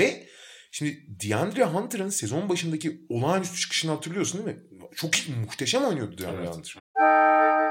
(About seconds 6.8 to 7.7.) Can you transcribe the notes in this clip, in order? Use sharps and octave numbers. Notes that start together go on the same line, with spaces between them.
D#4 A4 G5 G6